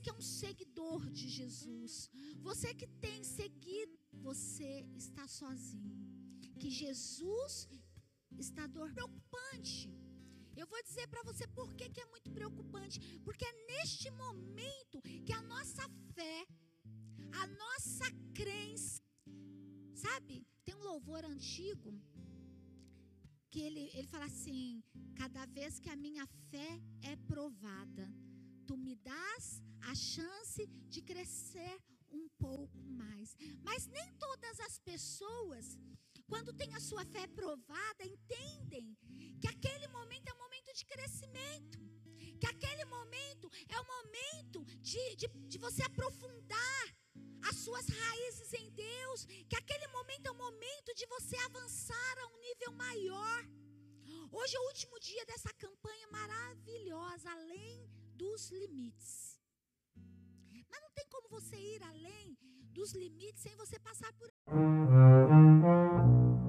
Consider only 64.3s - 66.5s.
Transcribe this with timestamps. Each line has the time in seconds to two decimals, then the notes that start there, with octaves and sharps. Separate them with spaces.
64.50 D#3
64.89 C3
65.28 D#3
65.62 F3
65.98 B1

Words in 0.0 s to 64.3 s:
que é um seguidor de Jesus, você que tem seguido, você está sozinho. Que Jesus está dormindo. Preocupante. Eu vou dizer para você por que, que é muito preocupante. Porque é neste momento que a nossa fé, a nossa crença, sabe? Tem um louvor antigo que ele, ele fala assim: cada vez que a minha fé é provada tu me dás a chance de crescer um pouco mais. Mas nem todas as pessoas, quando têm a sua fé provada, entendem que aquele momento é um momento de crescimento. Que aquele momento é o momento de, de, de você aprofundar as suas raízes em Deus. Que aquele momento é o momento de você avançar a um nível maior. Hoje é o último dia dessa campanha maravilhosa, além dos limites. Mas não tem como você ir além dos limites sem você passar por